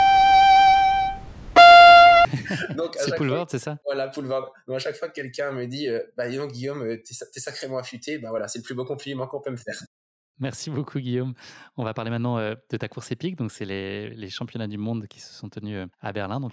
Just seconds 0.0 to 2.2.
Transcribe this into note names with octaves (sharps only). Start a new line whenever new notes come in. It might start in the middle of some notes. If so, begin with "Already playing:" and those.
Already playing: G5
F5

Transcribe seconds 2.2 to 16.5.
Donc c'est Poulvord, c'est ça? Voilà Poulvord. Donc à chaque fois que quelqu'un me dit euh, Bah non Guillaume, t'es sacrément affûté, bah voilà, c'est le plus beau compliment qu'on peut me faire. Merci beaucoup Guillaume. On va parler maintenant euh, de ta course épique. Donc c'est les, les, championnats du monde qui se sont tenus euh, à Berlin, donc